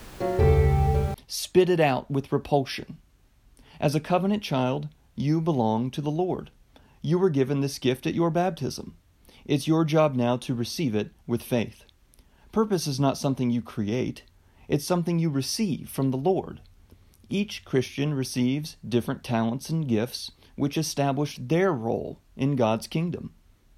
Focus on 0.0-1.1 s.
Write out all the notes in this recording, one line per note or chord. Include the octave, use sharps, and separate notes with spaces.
F#3 F4
E1 C#2 G4 A4
G3